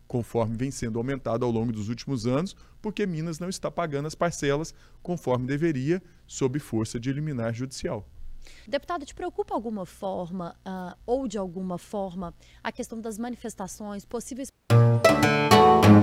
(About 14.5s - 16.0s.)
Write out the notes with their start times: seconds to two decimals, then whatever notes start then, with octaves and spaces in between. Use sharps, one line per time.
14.70 A#2
15.05 D2 E5
15.23 D3
15.51 E2 A3 F#4
15.83 F2 G#2